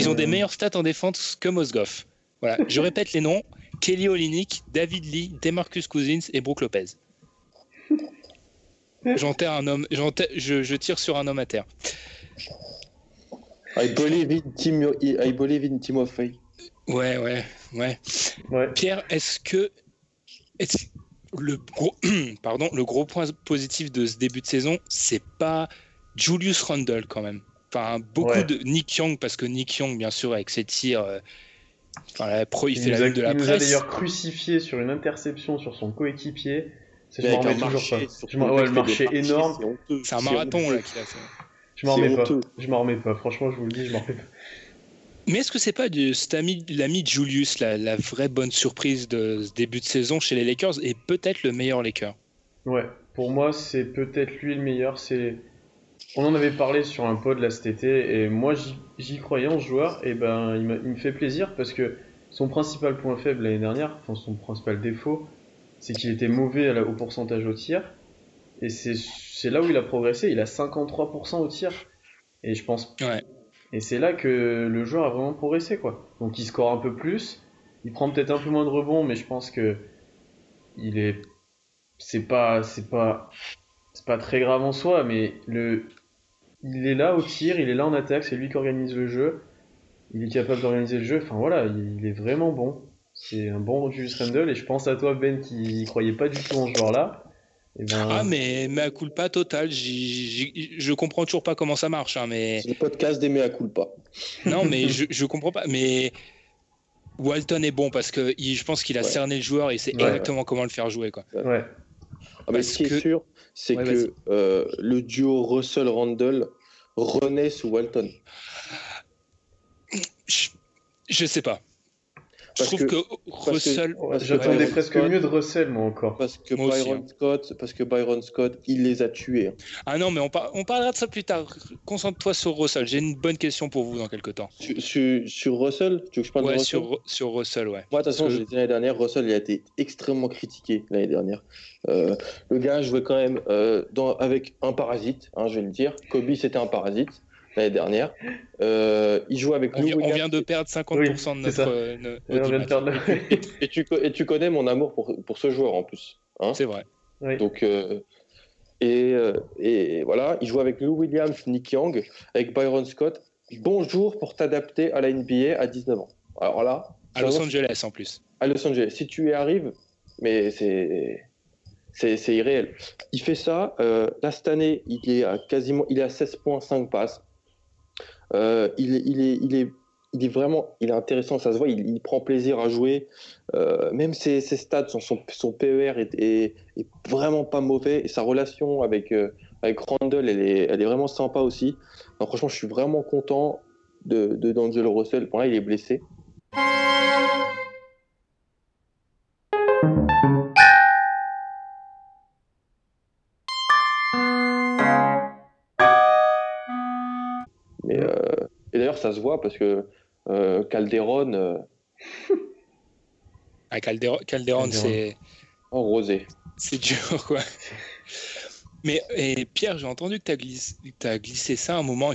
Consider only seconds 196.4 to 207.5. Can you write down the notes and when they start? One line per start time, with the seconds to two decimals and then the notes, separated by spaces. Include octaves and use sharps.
196.57 C#4 C5 C6
199.53 G#4
199.68 C5
199.83 D#3
199.96 D2
200.09 A5
200.23 C#3
200.56 G5 G#5 F#6 G6 A6 A#6
203.48 C6
203.70 D6 A6
204.13 B3
204.79 C#3 G#3
205.80 D#5 F#5 D6 G#6
206.68 B3